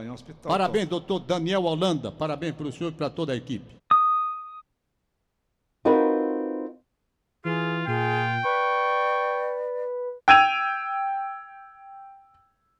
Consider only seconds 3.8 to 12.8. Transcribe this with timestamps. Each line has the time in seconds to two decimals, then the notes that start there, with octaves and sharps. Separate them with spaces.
3.91 D#6
5.85 C4 D#4 F4 F#4 A#4 B4
7.45 E3 F4 G#4
7.87 A#2 F4 G#4 G5
8.45 B4 D5 C#6
10.28 G5 E6 G#6 D#7 F7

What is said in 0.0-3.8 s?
em hospital. Parabéns, doutor Daniel Holanda. Parabéns para o senhor e para toda a equipe.